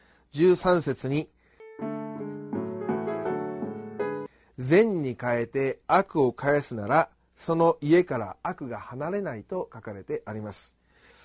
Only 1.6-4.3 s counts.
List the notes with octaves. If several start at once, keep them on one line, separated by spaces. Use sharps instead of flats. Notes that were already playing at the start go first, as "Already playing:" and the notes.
Already playing: A4
D3 A3
D3 G#3
A2 F#3 A3
G#4
A2 E3 A3 F#4
E4 G#4
D3 F#3 A3 F#4 A4
A2 G#3
D3 G#3 G#4 B4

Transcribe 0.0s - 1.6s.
13節に